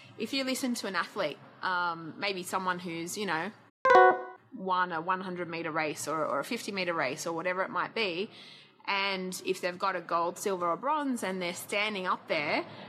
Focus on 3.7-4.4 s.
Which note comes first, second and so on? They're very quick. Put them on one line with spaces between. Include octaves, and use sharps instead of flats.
C5 B4 F#4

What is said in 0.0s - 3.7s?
If you listen to an athlete, um, maybe someone who's, you know,